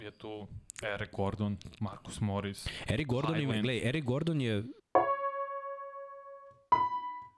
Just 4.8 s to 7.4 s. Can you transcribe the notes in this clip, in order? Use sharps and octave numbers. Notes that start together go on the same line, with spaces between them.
C#5
B5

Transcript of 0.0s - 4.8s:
je tu, Eric Gordon, Marcus Morris. Eric Gordon ima, gledaj, Eric Gordon je,